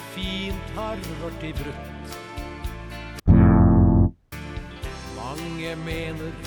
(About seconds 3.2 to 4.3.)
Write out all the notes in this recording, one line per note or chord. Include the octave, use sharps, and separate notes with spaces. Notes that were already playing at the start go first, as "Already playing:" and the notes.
F#1 F2 A2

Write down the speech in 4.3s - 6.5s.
Mange mener